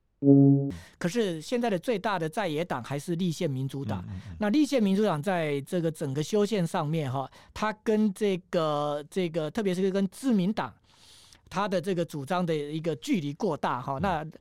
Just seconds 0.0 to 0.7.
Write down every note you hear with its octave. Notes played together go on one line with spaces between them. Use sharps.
C#3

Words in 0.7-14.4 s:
可是现在的最大的在野党还是立宪民主党。那立宪民主党在这个整个修宪上面，哈，他跟这个这个，特别是跟自民党，他的这个主张的一个距离过大，哈。那